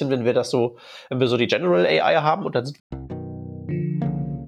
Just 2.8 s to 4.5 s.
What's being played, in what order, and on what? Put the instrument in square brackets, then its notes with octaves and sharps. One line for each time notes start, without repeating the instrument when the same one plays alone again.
[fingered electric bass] C2
F#2 B2 D#3
[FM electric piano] D3 F3
[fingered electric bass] C2 C#3 A#3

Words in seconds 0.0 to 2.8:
hin, wenn wir das so, wenn wir so die General AI haben und dann sind